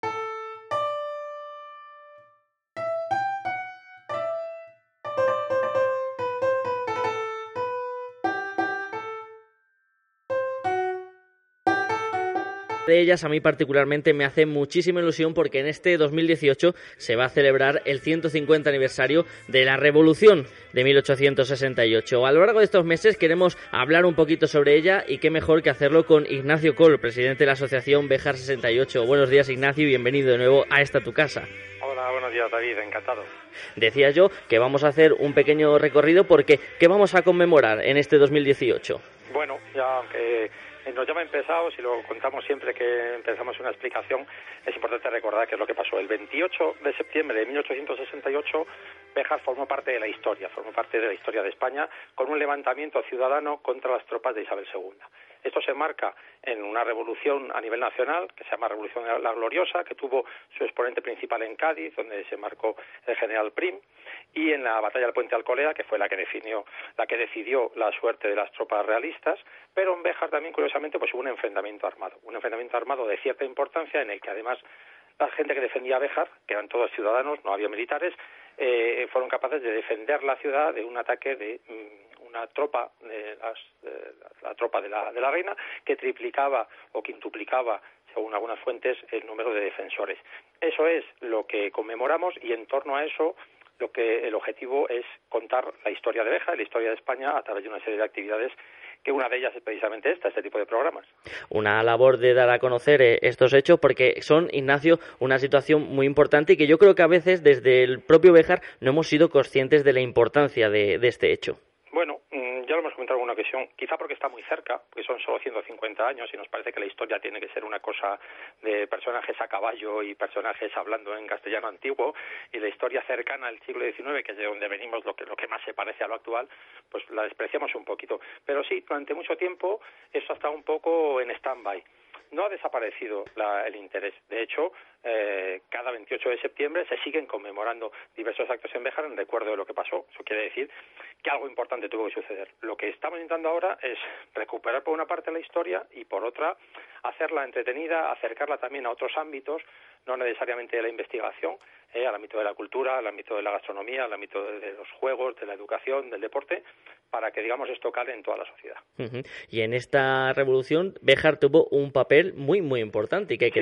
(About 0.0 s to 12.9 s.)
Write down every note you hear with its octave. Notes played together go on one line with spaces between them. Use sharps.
A4
D5
E5
G5
F#5
D5
E5
D5
C5
D5
C5
D5
C5
B4
C5
B4
A4
B4
A4
B4
G4
G4
A4
C5
F#4
G4
A4
F#4
G4
A4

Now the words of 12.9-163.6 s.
de ellas a mí particularmente me hace muchísima ilusión porque en este 2018 se va a celebrar el 150 aniversario de la Revolución de 1868. A lo largo de estos meses queremos hablar un poquito sobre ella y qué mejor que hacerlo con Ignacio Col, presidente de la asociación Bejar 68. Buenos días Ignacio y bienvenido de nuevo a esta tu casa. Hola, buenos días David, encantado. Decía yo que vamos a hacer un pequeño recorrido porque ¿qué vamos a conmemorar en este 2018? Bueno, ya aunque nos llama empezado, si lo contamos siempre que empezamos una explicación, es importante recordar qué es lo que pasó. El 28 de septiembre de 1868, Béjar formó parte de la historia, formó parte de la historia de España con un levantamiento ciudadano contra las tropas de Isabel II. Esto se marca en una revolución a nivel nacional, que se llama Revolución la Gloriosa, que tuvo su exponente principal en Cádiz, donde se marcó el general Prim, y en la batalla del Puente Alcolea, que fue la que definió, la que decidió la suerte de las tropas realistas, pero en Béjar también, curiosamente, pues hubo un enfrentamiento armado, un enfrentamiento armado de cierta importancia, en el que además la gente que defendía Béjar, que eran todos ciudadanos, no había militares, eh, fueron capaces de defender la ciudad de un ataque de mm, una tropa, de las, la tropa de la, de la reina, que triplicaba o quintuplicaba, según algunas fuentes, el número de defensores. Eso es lo que conmemoramos y en torno a eso lo que el objetivo es contar la historia de Beja, la historia de España a través de una serie de actividades que una de ellas es precisamente esta, este tipo de programas. Una labor de dar a conocer eh, estos hechos porque son, Ignacio, una situación muy importante y que yo creo que a veces desde el propio Bejar no hemos sido conscientes de la importancia de este hecho. Bueno, mm, ya lo quizá porque está muy cerca, porque son solo 150 años y nos parece que la historia tiene que ser una cosa de personajes a caballo y personajes hablando en castellano antiguo y la historia cercana al siglo XIX, que es de donde venimos, lo que, lo que más se parece a lo actual, pues la despreciamos un poquito. Pero sí, durante mucho tiempo eso ha estado un poco en stand-by no ha desaparecido el interés. De hecho, eh, cada 28 de septiembre se siguen conmemorando diversos actos en Béjar en recuerdo de lo que pasó. Eso quiere decir que algo importante tuvo que suceder. Lo que estamos intentando ahora es recuperar por una parte la historia y por otra hacerla entretenida, acercarla también a otros ámbitos, no necesariamente de la investigación, eh, al ámbito de la cultura, al ámbito de la gastronomía, al ámbito de los juegos, de la educación, del deporte, para que, digamos, esto cale en toda la sociedad. Y en esta revolución, Béjar tuvo un papel muy, muy importante y que hay que